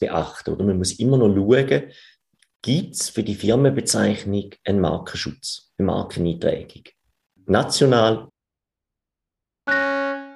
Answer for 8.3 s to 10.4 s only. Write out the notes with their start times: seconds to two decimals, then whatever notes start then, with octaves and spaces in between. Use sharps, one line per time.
9.68 C#4 F#6 A#6